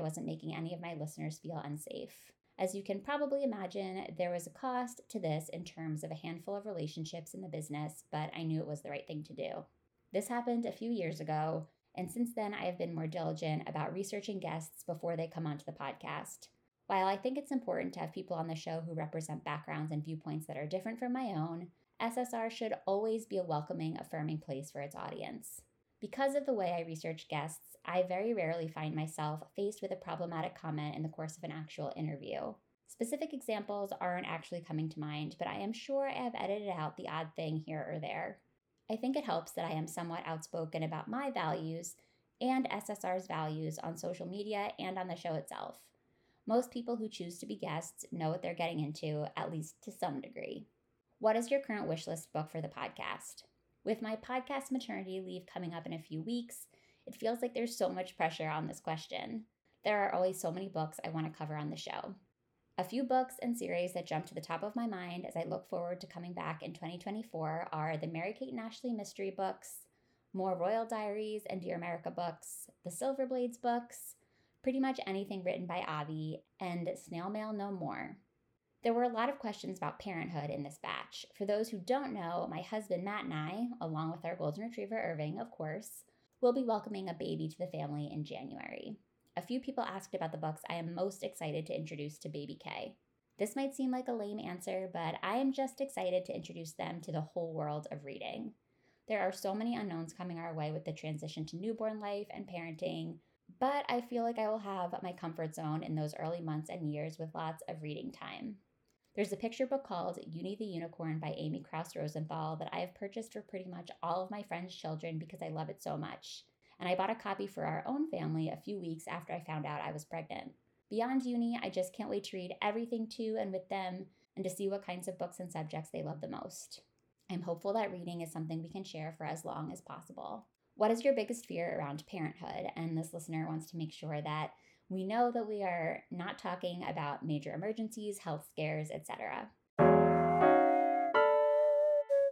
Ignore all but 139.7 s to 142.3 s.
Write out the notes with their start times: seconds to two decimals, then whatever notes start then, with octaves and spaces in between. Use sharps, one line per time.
139.79 E2 F#3 G#3 F5
140.41 C#4 D#4 F#4
141.14 A4 D5 B5 F6
142.10 C#5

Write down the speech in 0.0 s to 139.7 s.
wasn't making any of my listeners feel unsafe. As you can probably imagine, there was a cost to this in terms of a handful of relationships in the business, but I knew it was the right thing to do. This happened a few years ago, and since then I have been more diligent about researching guests before they come onto the podcast. While I think it's important to have people on the show who represent backgrounds and viewpoints that are different from my own, SSR should always be a welcoming, affirming place for its audience. Because of the way I research guests, I very rarely find myself faced with a problematic comment in the course of an actual interview. Specific examples aren't actually coming to mind, but I am sure I have edited out the odd thing here or there. I think it helps that I am somewhat outspoken about my values and SSR's values on social media and on the show itself. Most people who choose to be guests know what they're getting into, at least to some degree. What is your current wish list book for the podcast? With my podcast maternity leave coming up in a few weeks, it feels like there's so much pressure on this question. There are always so many books I want to cover on the show. A few books and series that jump to the top of my mind as I look forward to coming back in 2024 are the Mary Kate and Ashley mystery books, more Royal Diaries and Dear America books, the Silverblades books, pretty much anything written by Avi, and Snail Mail No More. There were a lot of questions about parenthood in this batch. For those who don't know, my husband Matt and I, along with our golden retriever Irving, of course, will be welcoming a baby to the family in January. A few people asked about the books I am most excited to introduce to baby K. This might seem like a lame answer, but I am just excited to introduce them to the whole world of reading. There are so many unknowns coming our way with the transition to newborn life and parenting, but I feel like I will have my comfort zone in those early months and years with lots of reading time. There's a picture book called Uni the Unicorn by Amy Krouse Rosenthal that I have purchased for pretty much all of my friends' children because I love it so much. And I bought a copy for our own family a few weeks after I found out I was pregnant. Beyond uni, I just can't wait to read everything to and with them and to see what kinds of books and subjects they love the most. I'm hopeful that reading is something we can share for as long as possible. What is your biggest fear around parenthood? And this listener wants to make sure that we know that we are not talking about major emergencies, health scares, etc.